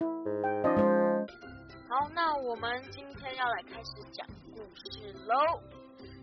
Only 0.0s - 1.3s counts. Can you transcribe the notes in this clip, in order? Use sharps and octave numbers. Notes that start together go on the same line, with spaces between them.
E4
G#2
G5
F3 C#4 D#4 D5 D#5
G#3 C5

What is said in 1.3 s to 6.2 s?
好，那我们今天要来开始讲故事喽。